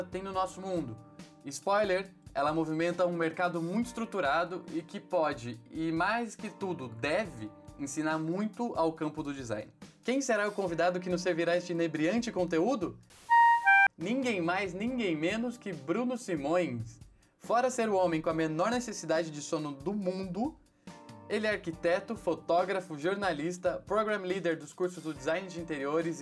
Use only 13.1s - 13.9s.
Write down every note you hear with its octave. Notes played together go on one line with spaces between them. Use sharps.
A#5
G5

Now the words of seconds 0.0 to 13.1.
tem no nosso mundo. Spoiler, ela movimenta um mercado muito estruturado e que pode, e mais que tudo deve, ensinar muito ao campo do design. Quem será o convidado que nos servirá este inebriante conteúdo?